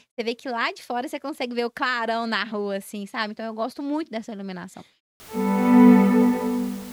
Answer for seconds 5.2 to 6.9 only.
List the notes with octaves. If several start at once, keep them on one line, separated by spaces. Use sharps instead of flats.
G3 B3 A4